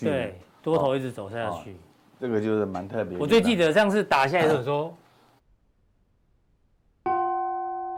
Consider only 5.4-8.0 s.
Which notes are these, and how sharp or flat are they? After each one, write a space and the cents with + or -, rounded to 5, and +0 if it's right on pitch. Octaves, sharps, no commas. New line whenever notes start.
F4 +10 F#5 +35